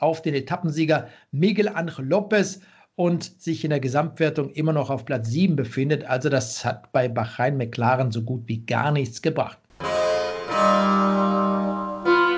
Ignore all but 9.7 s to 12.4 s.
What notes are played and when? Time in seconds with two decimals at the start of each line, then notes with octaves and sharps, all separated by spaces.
9.80 F2 G#3
10.48 A#2 G3 D#4
12.05 B3 F4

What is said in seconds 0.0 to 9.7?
auf den Etappensieger Miguel Angel Lopez und sich in der Gesamtwertung immer noch auf Platz 7 befindet. Also das hat bei Bahrain McLaren so gut wie gar nichts gebracht.